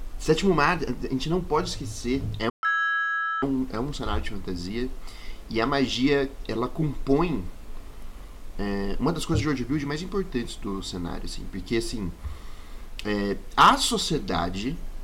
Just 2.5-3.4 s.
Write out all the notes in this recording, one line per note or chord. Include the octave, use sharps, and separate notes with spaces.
E6 G#6